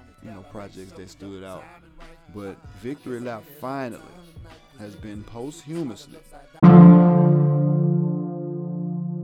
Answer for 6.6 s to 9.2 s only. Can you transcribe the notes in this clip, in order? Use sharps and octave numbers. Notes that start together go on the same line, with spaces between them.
D3 F3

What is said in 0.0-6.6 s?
you know, projects that stood out. But Victory Lap finally has been posthumously